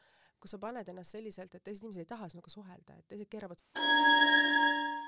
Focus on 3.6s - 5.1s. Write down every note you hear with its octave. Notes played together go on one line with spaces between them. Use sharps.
D4 A#5 G#6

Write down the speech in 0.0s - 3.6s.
kus sa paned ennast selliselt, et teised inimesed ei taha sinuga suhelda, et teised keeravad